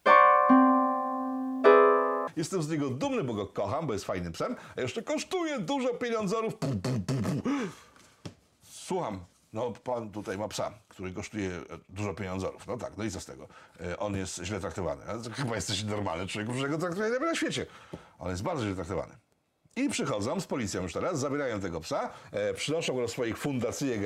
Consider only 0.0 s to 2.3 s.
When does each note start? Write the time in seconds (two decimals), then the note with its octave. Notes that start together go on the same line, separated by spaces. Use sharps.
0.06 C5 D5 F#5 A#5 C#6
0.49 C4
1.64 G#4 B4 C5 D5 E5